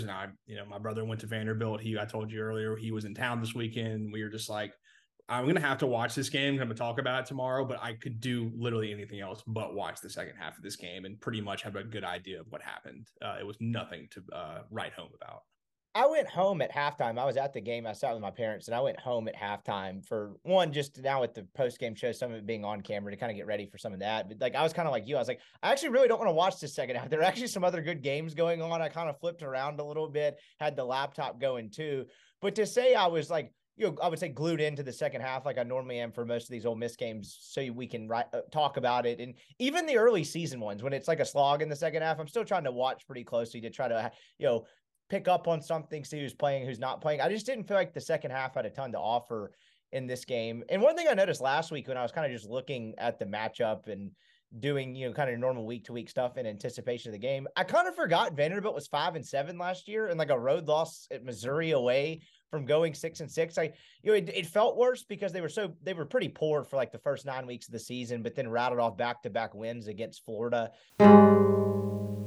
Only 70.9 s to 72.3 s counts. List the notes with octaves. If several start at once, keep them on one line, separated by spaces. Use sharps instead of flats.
G#2 G3 G#3